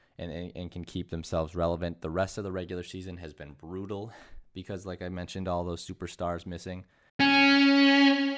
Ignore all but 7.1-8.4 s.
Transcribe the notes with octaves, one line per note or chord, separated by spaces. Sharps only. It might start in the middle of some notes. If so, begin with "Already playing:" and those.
C#4